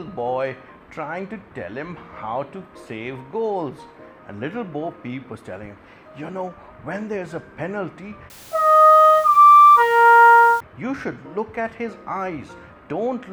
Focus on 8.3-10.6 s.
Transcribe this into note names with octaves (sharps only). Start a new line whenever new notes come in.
D#5
D6
A#4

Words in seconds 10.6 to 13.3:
you should look at his eyes. Don't